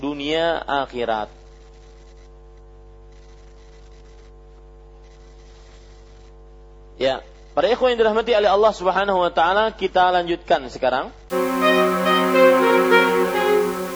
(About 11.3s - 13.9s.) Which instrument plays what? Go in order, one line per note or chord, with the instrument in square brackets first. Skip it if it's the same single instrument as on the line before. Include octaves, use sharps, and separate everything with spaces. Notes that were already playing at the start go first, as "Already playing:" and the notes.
Already playing: [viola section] F#3 C4
D#5
D#5
C5
A#4
A#4
G#4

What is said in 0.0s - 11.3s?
dunia akhirat. Ya, para ikhwan yang dirahmati oleh Allah Subhanahu wa taala, kita lanjutkan sekarang.